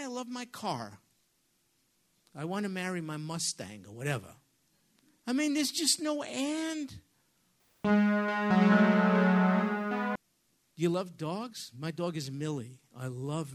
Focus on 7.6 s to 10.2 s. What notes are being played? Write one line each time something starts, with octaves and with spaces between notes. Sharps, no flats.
G#3
G#3
F#3
G#3
A3
G#3
G#3
B3